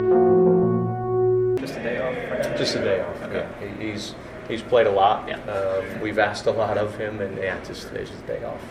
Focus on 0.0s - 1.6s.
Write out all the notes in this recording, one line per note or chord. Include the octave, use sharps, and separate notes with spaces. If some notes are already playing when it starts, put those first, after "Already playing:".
Already playing: A2 F#4
F3 A#3
A2
F3 A#3
A#2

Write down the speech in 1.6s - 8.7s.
Just a day off? Just a day off. Yeah. He's he's played a lot. Um, we've asked a lot of him, and yeah, just today's just a day off.